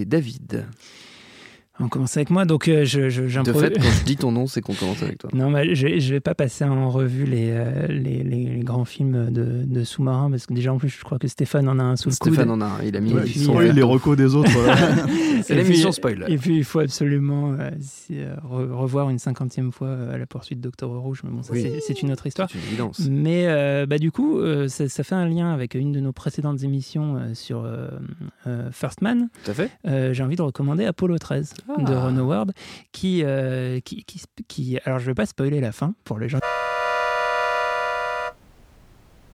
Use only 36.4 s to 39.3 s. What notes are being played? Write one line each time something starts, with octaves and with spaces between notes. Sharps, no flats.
B4 D5 D#5 F5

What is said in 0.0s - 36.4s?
David, On commence avec moi, donc euh, je, je, de fait, quand je dis ton nom, c'est qu'on commence avec toi. Non, mais je, je vais pas passer en revue les, euh, les, les- les grands films de, de sous-marins parce que déjà en plus je crois que Stéphane en a un sous le coude. Stéphane en a un, il a mis Ouais, euh, les recos des autres. C'est l'émission spoil. Et puis il faut absolument euh, euh, re- revoir une cinquantième fois à la poursuite d'Octobre Rouge, mais bon ça Oui. c'est- c'est une autre histoire. C'est une évidence. Mais euh, bah, du coup, euh, ça, ça fait un lien avec une de nos précédentes émissions euh, sur euh, euh, First Man. Tout à fait. Euh, J'ai envie de recommander Apollo 13 de. Ron Howard, qui, euh, qui, qui, qui- alors je vais pas spoiler la fin pour les gens